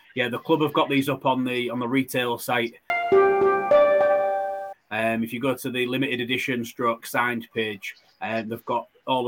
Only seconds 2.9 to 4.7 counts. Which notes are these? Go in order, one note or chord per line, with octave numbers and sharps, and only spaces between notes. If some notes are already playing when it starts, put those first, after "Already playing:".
Already playing: F5
G4
G4
D5
G5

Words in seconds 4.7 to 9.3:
Um, if you go to the limited edition stroke signed page, um, they've got all